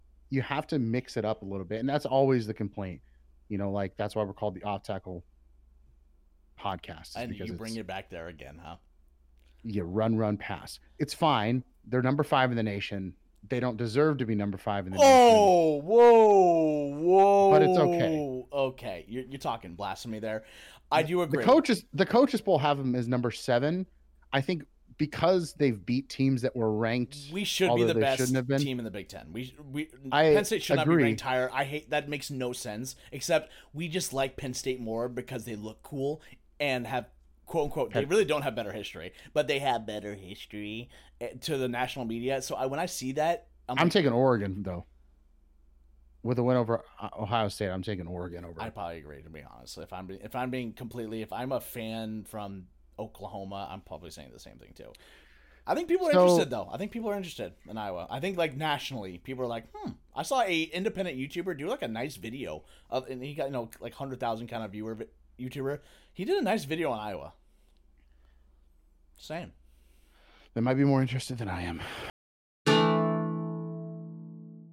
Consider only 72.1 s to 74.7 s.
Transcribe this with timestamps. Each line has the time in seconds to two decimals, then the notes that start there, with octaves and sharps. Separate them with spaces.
72.66 E3 A3 D4